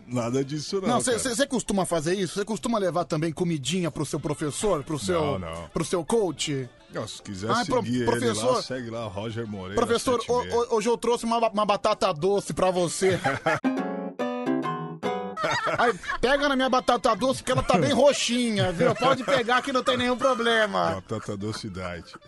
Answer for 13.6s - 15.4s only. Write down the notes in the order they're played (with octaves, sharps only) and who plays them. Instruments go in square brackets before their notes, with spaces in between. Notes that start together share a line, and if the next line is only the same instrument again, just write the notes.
[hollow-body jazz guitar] C4 D#5 G5 G#5
F#3 G#3 A3 C4 C#4 F#4
B3 D5
D3 C4 E4 G4
E2 D#3 F#4 C6
G2 F#3 G#4 B4 F5 F#5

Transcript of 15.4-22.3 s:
Aí, pega na minha batata doce que ela tá bem roxinha, viu? Pode pegar que não tem nenhum problema. Batata doce diet.